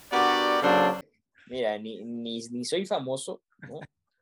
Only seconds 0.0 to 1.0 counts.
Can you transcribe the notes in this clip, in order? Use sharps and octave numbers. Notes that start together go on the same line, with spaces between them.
B3 D4 F#4 G4 A#4 D5
C#3 F#3 A#3 D4 A4 C5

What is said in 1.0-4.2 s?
Mira, ni, ni, ni soy famoso, ¿no?